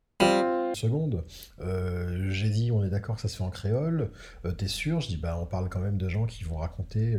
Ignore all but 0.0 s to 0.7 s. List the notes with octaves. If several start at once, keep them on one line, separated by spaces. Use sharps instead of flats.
G3 C4 F4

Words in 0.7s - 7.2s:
secondes. Euh, j'ai dit, on est d'accord que ça se fait en créole. Euh, t'es sûr? Je dis, bah, on parle quand même de gens qui vont raconter